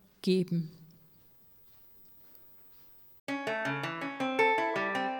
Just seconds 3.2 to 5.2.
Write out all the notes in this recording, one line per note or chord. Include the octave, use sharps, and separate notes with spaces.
C#4
A3
C#3
E3
C#4
C4
A4
E4
G3
C4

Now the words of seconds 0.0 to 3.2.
geben.